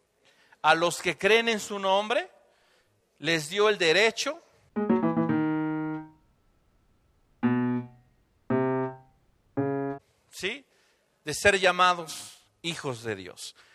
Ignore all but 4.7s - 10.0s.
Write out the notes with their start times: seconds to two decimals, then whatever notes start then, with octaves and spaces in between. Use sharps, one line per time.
4.76 G#3
4.89 F#3
5.03 E3
5.16 E3
5.29 D#3
7.43 B2
8.50 C3
9.57 C#3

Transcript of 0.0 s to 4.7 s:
A los que creen en su nombre, les dio el derecho,